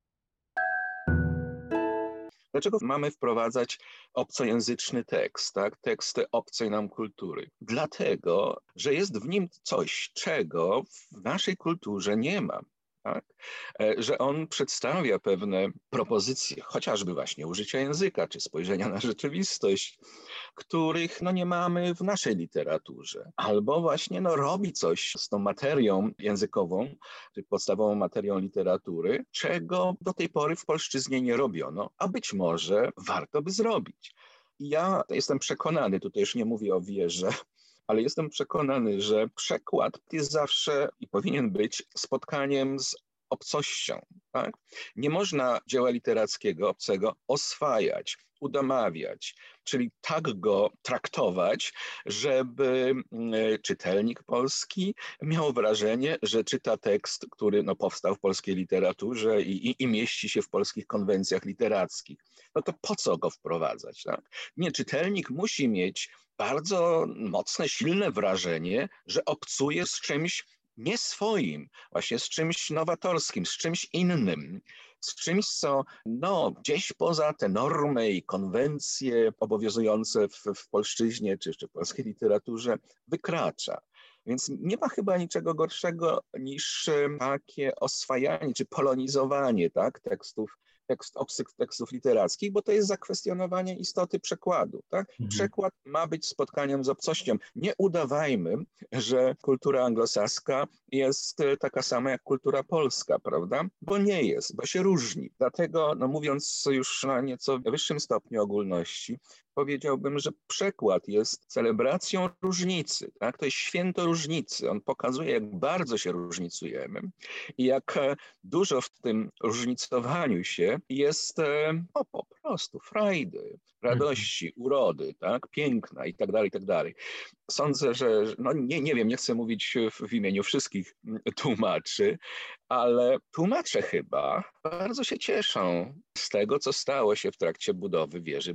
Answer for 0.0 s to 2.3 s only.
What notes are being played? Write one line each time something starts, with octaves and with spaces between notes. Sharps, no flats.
E5 F#5 G6 G#6
E2 A#2 D3 B3 F#6
E4 A4 A5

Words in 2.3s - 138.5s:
Dlaczego mamy wprowadzać obcojęzyczny tekst, tak? teksty obcej nam kultury? Dlatego, że jest w nim coś, czego w naszej kulturze nie ma tak? E, że on przedstawia pewne propozycje, chociażby właśnie użycia języka czy spojrzenia na rzeczywistość, których no, nie mamy w naszej literaturze. Albo właśnie no, robi coś z tą materią językową, czy podstawową materią literatury, czego do tej pory w polszczyznie nie robiono, a być może warto by zrobić. Ja jestem przekonany, tutaj już nie mówię o wierze, ale jestem przekonany, że przekład jest zawsze i powinien być spotkaniem z obcością. Tak? Nie można dzieła literackiego obcego oswajać, udomawiać, czyli tak go traktować, żeby mm, czytelnik polski miał wrażenie, że czyta tekst, który no, powstał w polskiej literaturze i, i, i mieści się w polskich konwencjach literackich. No to po co go wprowadzać? Tak? Nie, czytelnik musi mieć bardzo mocne, silne wrażenie, że obcuje z czymś nie swoim, właśnie z czymś nowatorskim, z czymś innym, z czymś, co no, gdzieś poza te normy i konwencje obowiązujące w, w polszczyźnie czy w polskiej literaturze wykracza. Więc nie ma chyba niczego gorszego niż takie oswajanie czy polonizowanie tak, tekstów tekst, obcych tekstów literackich, bo to jest zakwestionowanie istoty przekładu. Tak? Mhm. Przekład ma być spotkaniem z obcością. Nie udawajmy, że kultura anglosaska jest e, taka sama jak kultura polska, prawda? Bo nie jest, bo się różni. Dlatego, no mówiąc już na nieco wyższym stopniu ogólności, powiedziałbym, że przekład jest celebracją różnicy. Tak? To jest święto różnicy. On pokazuje, jak bardzo się różnicujemy i jak e, dużo w tym różnicowaniu się jest no, po prostu frajdy, radości, mhm. urody, tak? piękna i tak dalej, i tak dalej. Sądzę, że, no nie, nie wiem, nie chcę mówić w, w imieniu wszystkich tłumaczy, ale tłumacze chyba bardzo się cieszą z tego, co stało się w trakcie budowy wieży